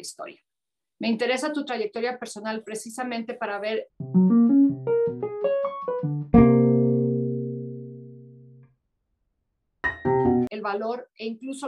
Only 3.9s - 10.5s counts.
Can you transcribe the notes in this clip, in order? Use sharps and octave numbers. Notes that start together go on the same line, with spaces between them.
C3
F#3
A#3
C#4
C3
A#4
B2
G#4
C#5
C#6
B4
D3
C3 A#3
A#6
C3
B2